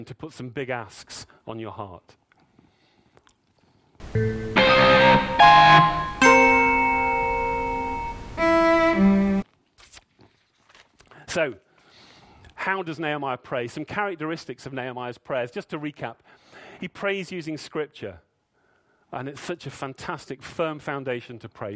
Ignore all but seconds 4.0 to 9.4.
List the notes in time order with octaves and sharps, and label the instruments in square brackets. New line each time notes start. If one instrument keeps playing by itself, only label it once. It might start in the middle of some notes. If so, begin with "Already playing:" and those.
[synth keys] A2
[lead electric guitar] C2 C5
[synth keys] D#6
A#5
[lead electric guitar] D#3 G#5 [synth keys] F5 C6
[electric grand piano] C4 A#4 [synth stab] C5 [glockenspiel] A#5 C#7 E7
[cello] E4
G3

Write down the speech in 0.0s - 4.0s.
to put some big asks on your heart.